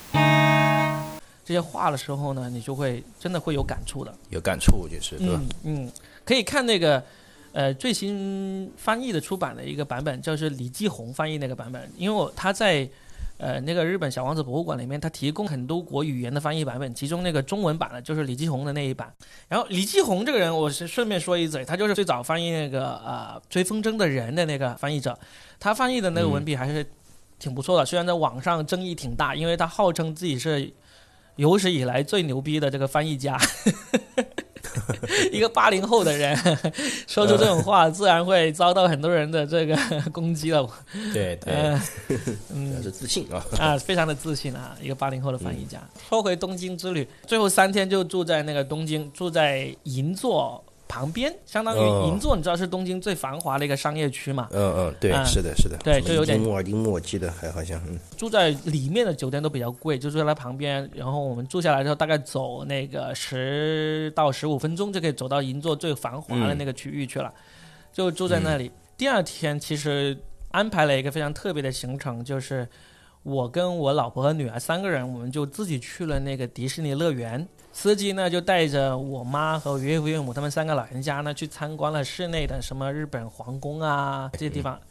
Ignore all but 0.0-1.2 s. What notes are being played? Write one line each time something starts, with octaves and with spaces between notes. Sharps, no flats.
D3 A3 D#4 G#5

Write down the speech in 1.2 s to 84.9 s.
这些话的时候呢，你就会真的会有感触的，有感触就是对吧？嗯，可以看那个，呃，最新翻译的出版的一个版本，就是李继红翻译那个版本，因为我他在呃那个日本小王子博物馆里面，他提供很多国语言的翻译版本，其中那个中文版的就是李继红的那一版。然后李继红这个人，我是顺便说一嘴，他就是最早翻译那个呃追风筝的人的那个翻译者，他翻译的那个文笔还是挺不错的，虽然在网上争议挺大，因为他号称自己是。有史以来最牛逼的这个翻译家，一个八零后的人说出这种话，自然会遭到很多人的这个攻击了。对对，嗯，是自信啊啊，非常的自信啊，一个八零后的翻译家。说回东京之旅，最后三天就住在那个东京，住在银座。旁边相当于银座，你知道是东京最繁华的一个商业区嘛？嗯嗯，对，是的，是的，对，就有点木尔丁木，我记得还好像，嗯，住在里面的酒店都比较贵，就住在它旁边。然后我们住下来之后，大概走那个十到十五分钟就可以走到银座最繁华的那个区域去了，就住在那里。第二天其实安排了一个非常特别的行程，就是我跟我老婆和女儿三个人，我们就自己去了那个迪士尼乐园。司机呢就带着我妈和岳父岳母他们三个老人家呢去参观了室内的什么日本皇宫啊这些地方。